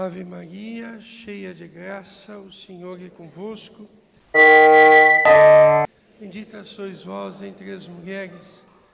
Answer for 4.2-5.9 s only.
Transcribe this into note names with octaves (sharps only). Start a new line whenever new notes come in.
D#3 B6
D3 D#5 A5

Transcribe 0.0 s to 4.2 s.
Ave Maria, cheia de graça, o Senhor é convosco.